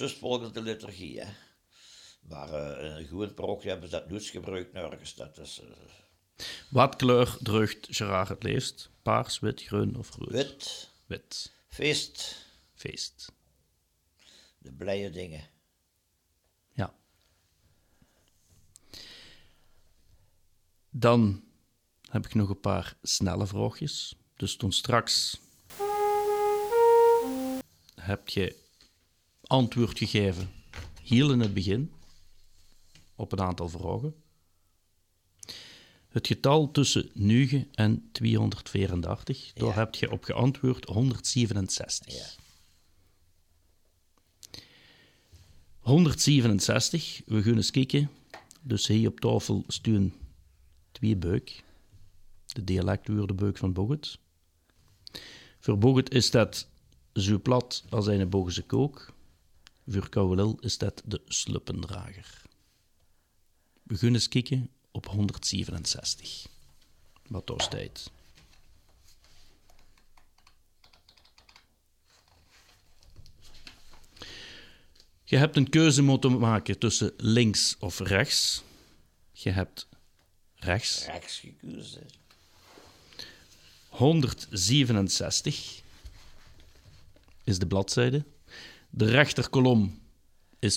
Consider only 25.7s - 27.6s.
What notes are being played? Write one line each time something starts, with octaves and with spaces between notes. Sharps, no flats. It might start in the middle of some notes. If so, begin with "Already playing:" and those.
G#4
G#4
A#4
C4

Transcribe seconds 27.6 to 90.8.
heb je antwoord gegeven, heel in het begin, op een aantal vragen. Het getal tussen 9 en 234, daar Ja. heb je op geantwoord 167. Ja. 167, we gaan eens kijken. Dus hier op tafel staan twee buik. De dialectwoordenbuik van Boget. Voor Boget is dat zo plat als een Bogense kook. Voor Kouwelil is dat de sluppendrager. We gaan eens kijken op 167. Wat daar staat. Je hebt een keuze moeten maken tussen links of rechts. Je hebt rechts Rechts gekozen. 167 is de bladzijde. De rechterkolom is